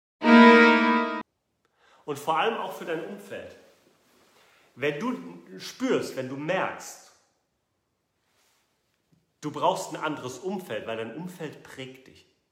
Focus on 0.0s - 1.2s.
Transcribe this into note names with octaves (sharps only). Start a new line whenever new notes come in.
A3 A#3 D#4 E4 A#4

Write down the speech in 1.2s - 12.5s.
Und vor allem auch für dein Umfeld. Wenn du spürst, wenn du merkst, du brauchst ein anderes Umfeld, weil dein Umfeld prägt dich.